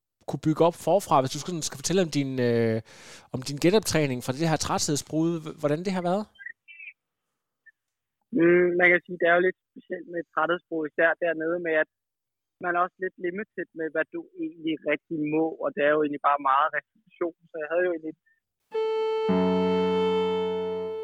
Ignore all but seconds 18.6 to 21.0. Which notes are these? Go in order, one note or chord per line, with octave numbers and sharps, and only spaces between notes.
A4
F#2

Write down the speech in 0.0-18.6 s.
kunne bygge op forfra, hvis du skal, skal fortælle om din, øh, om din genoptræning fra det her træthedsbrud, hvordan det har været? Mm, man kan sige, det er jo lidt specielt med træthedsbrug, især dernede med, at man er også lidt limited med, hvad du egentlig rigtig må, og det er jo egentlig bare meget restriktion, så jeg havde jo en lidt